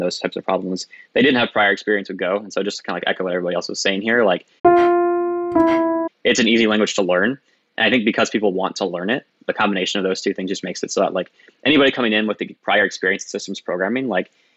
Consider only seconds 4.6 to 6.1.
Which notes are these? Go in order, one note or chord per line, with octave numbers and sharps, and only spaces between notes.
F4
E4